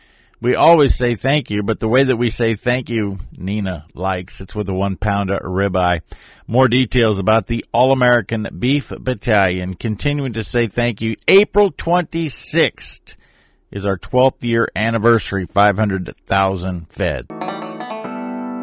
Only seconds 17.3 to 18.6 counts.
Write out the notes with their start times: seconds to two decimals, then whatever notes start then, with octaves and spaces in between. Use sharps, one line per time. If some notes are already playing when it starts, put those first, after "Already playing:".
Already playing: E3 A3 D#4 F#4
17.41 F#3
17.48 G3
17.62 F#3
17.80 B3
17.90 A3
18.04 G3 B3 E4 A4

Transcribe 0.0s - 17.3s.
we always say thank you, but the way that we say thank you, Nina likes. It's with a one pounder ribeye. More details about the All American Beef Battalion. Continuing to say thank you. April 26th is our 12th year anniversary, 500,000 fed.